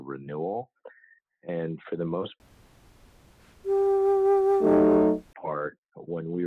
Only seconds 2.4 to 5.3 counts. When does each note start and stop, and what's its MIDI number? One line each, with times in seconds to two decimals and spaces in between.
3.66 4.98 67
4.61 5.13 54
4.61 5.13 57
4.61 5.13 63